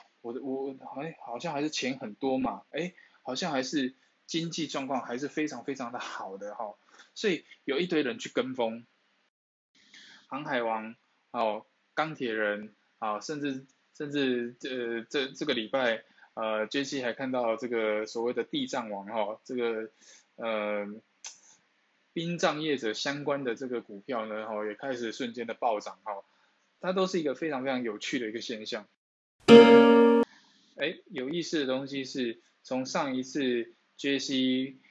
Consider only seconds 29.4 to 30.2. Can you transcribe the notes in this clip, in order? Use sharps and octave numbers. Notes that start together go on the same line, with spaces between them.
A#3 C#4 D5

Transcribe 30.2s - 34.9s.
哎，有意思的东西是从上一次 JC